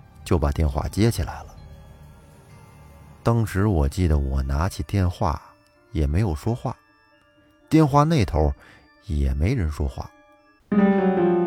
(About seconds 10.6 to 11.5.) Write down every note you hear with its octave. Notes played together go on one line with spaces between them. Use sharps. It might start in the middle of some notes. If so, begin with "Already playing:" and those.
G#3
G3
F#3
F3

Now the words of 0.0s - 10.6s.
就把电话接起来了。当时我记得我拿起电话也没有说话，电话那头也没人说话。